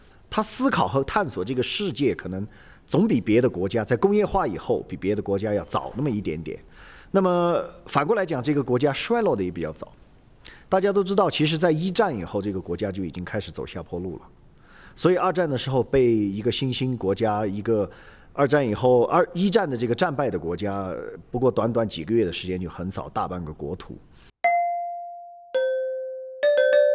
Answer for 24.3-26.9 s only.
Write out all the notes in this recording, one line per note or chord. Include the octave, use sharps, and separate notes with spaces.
F5
C5
D5
C5
D5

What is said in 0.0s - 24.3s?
他思考和探索这个世界，可能总比别的国家在工业化以后比别的国家要早那么一点点。那么反过来讲，这个国家衰落的也比较早。大家都知道，其实，在一战以后，这个国家就已经开始走下坡路了。所以，二战的时候被一个新兴国家，一个二战以后二一战的这个战败的国家，不过短短几个月的时间就横扫大半个国土。